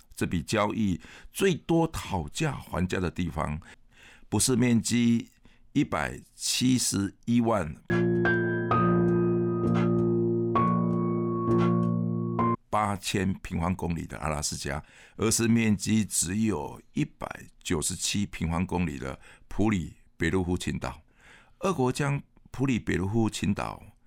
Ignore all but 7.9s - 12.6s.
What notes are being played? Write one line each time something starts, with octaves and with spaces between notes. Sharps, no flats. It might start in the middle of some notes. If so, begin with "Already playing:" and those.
Already playing: A#2 F3 G#6
G6
A#2 F3 D#6
A#2 F3
A#2 F3 C#6
A#2 F3
A#2 C6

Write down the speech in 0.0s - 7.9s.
这笔交易最多讨价还价的地方，不是面积一百七十一万。